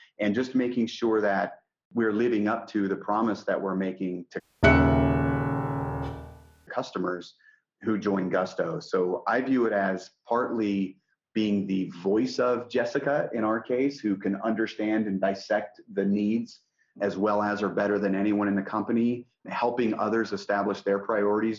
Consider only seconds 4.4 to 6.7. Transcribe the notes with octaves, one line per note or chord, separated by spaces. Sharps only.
D#1 D#2 C#3 E5 F#6 C#7